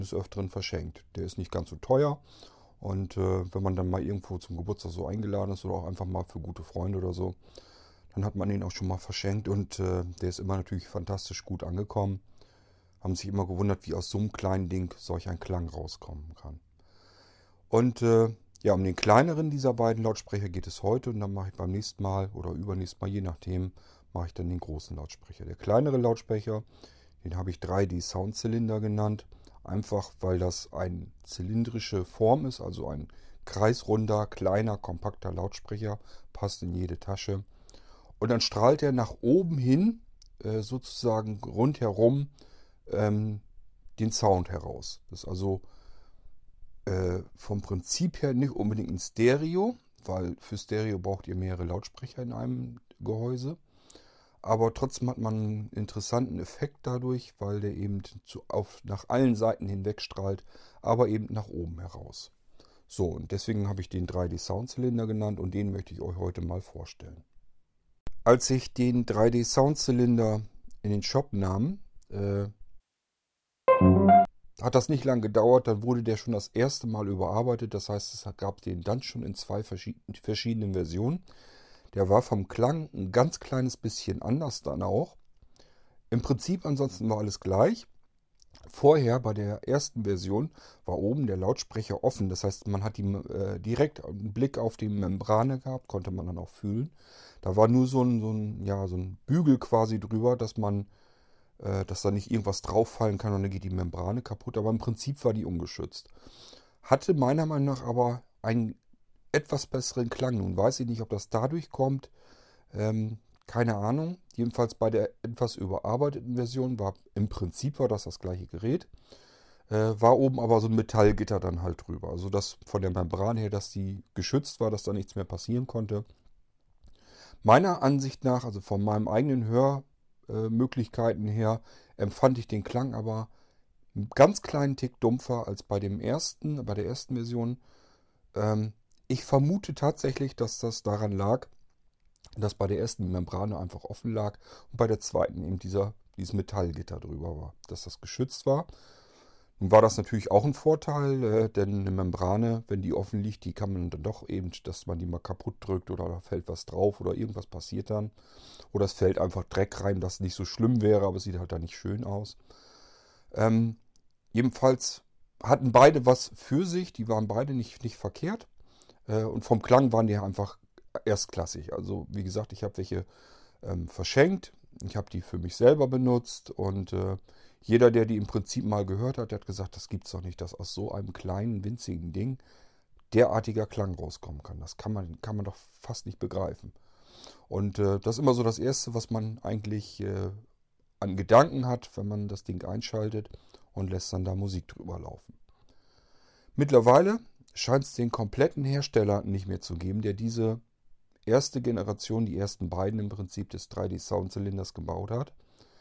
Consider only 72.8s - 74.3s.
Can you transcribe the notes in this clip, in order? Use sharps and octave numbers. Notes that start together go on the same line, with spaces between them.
C5
F#2
G3
F5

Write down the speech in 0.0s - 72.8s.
des Öfteren verschenkt. Der ist nicht ganz so teuer. Und äh, wenn man dann mal irgendwo zum Geburtstag so eingeladen ist oder auch einfach mal für gute Freunde oder so, dann hat man ihn auch schon mal verschenkt und äh, der ist immer natürlich fantastisch gut angekommen haben sich immer gewundert, wie aus so einem kleinen Ding solch ein Klang rauskommen kann. Und äh, ja, um den kleineren dieser beiden Lautsprecher geht es heute und dann mache ich beim nächsten Mal oder übernächsten Mal, je nachdem, mache ich dann den großen Lautsprecher. Der kleinere Lautsprecher, den habe ich 3D Soundzylinder genannt, einfach weil das eine zylindrische Form ist, also ein kreisrunder, kleiner, kompakter Lautsprecher, passt in jede Tasche. Und dann strahlt er nach oben hin, äh, sozusagen rundherum, ähm, den Sound heraus. Das ist also äh, vom Prinzip her nicht unbedingt ein Stereo, weil für Stereo braucht ihr mehrere Lautsprecher in einem Gehäuse. Aber trotzdem hat man einen interessanten Effekt dadurch, weil der eben zu, auf, nach allen Seiten hinweg strahlt, aber eben nach oben heraus. So, und deswegen habe ich den 3D Soundzylinder genannt und den möchte ich euch heute mal vorstellen. Als ich den 3D Soundzylinder in den Shop nahm, äh,